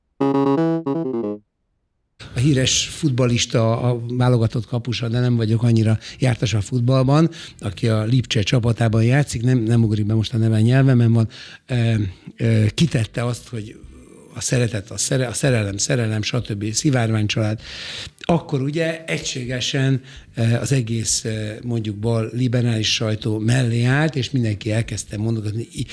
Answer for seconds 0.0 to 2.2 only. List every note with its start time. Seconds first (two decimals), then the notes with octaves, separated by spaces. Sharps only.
0.20 C#3
0.34 C#3
0.46 C#3
0.57 E3
0.86 C#3
0.94 E3
1.04 C3
1.13 A#2
1.23 G#2